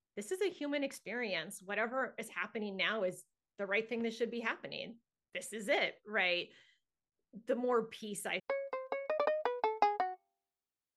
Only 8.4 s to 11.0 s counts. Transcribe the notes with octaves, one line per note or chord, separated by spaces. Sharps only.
C#5
C5
C#5
D#5
D5
D#5
B4
A4
G#4
F#4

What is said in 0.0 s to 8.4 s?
this is a human experience. Whatever is happening now is the right thing that should be happening. This is it, right? The more peace I